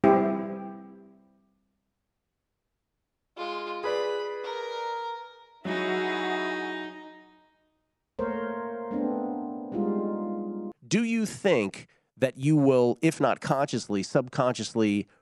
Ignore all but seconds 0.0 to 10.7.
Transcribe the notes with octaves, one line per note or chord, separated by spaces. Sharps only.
G3 C4 E4 G4
G#3 F4
G#4 B4 D5 B5
A#4
F#3 D#4 E4 F#4 G#4
A3 A#3 A#4 C5 C#5
A3 B3 C4 D4
G3 G#3 D#4 F4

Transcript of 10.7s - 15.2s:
do you think that you will, if not consciously, subconsciously